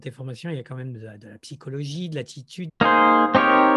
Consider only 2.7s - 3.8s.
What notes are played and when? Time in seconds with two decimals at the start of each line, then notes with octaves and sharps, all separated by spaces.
2.81 A#3 D#4 G#4 C5
3.35 C4 D#4 G4 A#4 C#5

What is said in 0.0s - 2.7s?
tes formations, il y a quand même de la, psychologie, de l'attitude,